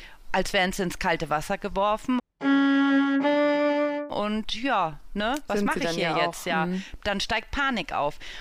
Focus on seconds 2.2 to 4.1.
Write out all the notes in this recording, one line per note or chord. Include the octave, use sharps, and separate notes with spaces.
C#4
D4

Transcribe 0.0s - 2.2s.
als wären sie ins kalte Wasser geworfen.